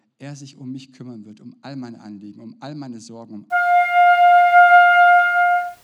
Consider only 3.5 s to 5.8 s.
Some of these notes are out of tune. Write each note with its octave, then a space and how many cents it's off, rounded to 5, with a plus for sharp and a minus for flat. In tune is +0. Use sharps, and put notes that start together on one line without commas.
F5 +20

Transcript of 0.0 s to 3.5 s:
er sich um mich kümmern wird, um all meine Anliegen, um all meine Sorgen, um